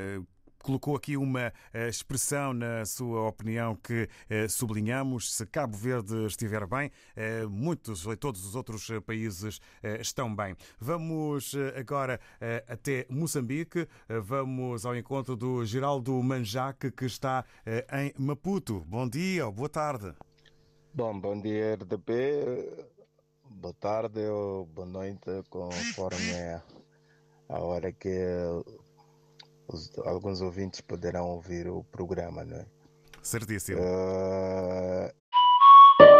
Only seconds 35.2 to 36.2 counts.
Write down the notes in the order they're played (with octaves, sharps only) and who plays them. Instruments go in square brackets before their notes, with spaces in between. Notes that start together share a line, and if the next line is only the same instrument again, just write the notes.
[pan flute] B5
C#6
[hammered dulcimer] D5 [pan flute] D#5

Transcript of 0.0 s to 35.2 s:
colocou aqui uma eh, expressão na sua opinião que eh, sublinhamos. Se Cabo Verde estiver bem, eh, muitos, todos os outros países estão bem. Vamos agora até Moçambique. Vamos ao encontro do Geraldo Manjaque, que está em Maputo. Bom dia ou boa tarde. Bom, bom dia, RDP. Boa tarde ou boa noite, conforme a hora que os, alguns ouvintes poderão ouvir o programa, não é? Certíssimo. Uh,